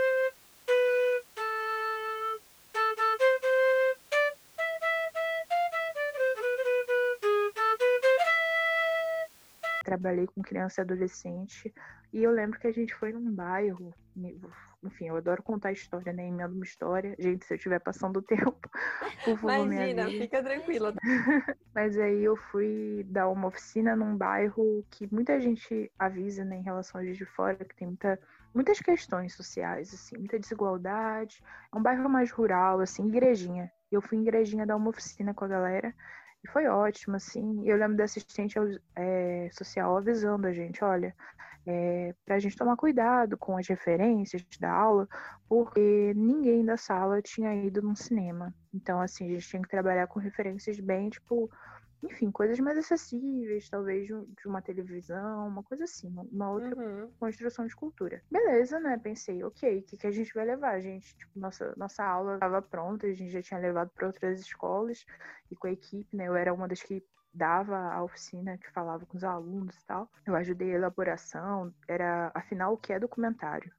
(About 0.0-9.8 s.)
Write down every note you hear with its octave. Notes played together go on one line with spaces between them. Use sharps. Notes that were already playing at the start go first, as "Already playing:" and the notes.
Already playing: C5
B4
A4
A4
A4
C5
C5
D5
E5
E5
E5
F5
E5
D5
D5
C5
A4
B4
C5
B4
B4
G#4
A4
B4
C5
F5
E5
E5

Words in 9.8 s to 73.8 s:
Trabalhei com criança e adolescente. E eu lembro que a gente foi num bairro. Enfim, eu adoro contar história, né? Emendo uma história. Gente, se eu estiver passando o tempo, por favor, Imagina, fica tranquila. Mas aí eu fui dar uma oficina num bairro que muita gente avisa, né? Em relação a de fora, que tem muita, muitas questões sociais, assim, muita desigualdade. É um bairro mais rural, assim, igrejinha. Eu fui em igrejinha dar uma oficina com a galera. E foi ótimo, assim. Eu lembro da assistente é, social avisando a gente, olha, é, para a gente tomar cuidado com as referências da aula, porque ninguém da sala tinha ido num cinema. Então, assim, a gente tinha que trabalhar com referências bem, tipo, enfim, coisas mais acessíveis, talvez de uma televisão, uma coisa assim, uma outra uhum. construção de cultura. Beleza, né? Pensei, ok, o que, que a gente vai levar? A gente, tipo, nossa, nossa aula estava pronta, a gente já tinha levado para outras escolas e com a equipe, né? Eu era uma das que dava a oficina que falava com os alunos e tal. Eu ajudei a elaboração, era, afinal, o que é documentário?